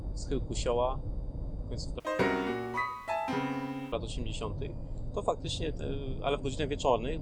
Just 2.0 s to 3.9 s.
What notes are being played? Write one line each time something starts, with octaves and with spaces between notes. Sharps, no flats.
D#4 C5
C2 C3 C#4 F#4 A#4 C#7
A#2 F#4
B5 C#6 D#6 B6
E5 G#5 A5
C#3 B3 C4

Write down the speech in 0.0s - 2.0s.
schyłku sioła, końcówka